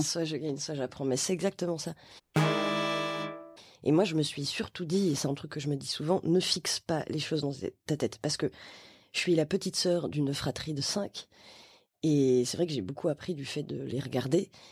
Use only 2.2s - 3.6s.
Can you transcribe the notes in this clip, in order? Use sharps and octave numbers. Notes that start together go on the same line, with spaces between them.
D#3 G#3 E4 D5